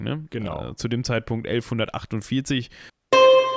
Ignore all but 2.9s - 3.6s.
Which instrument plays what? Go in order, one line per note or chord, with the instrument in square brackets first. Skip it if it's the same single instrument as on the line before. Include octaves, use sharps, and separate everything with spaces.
[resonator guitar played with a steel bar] C5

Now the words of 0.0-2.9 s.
Ne? Genau. Äh, zu dem Zeitpunkt 1148,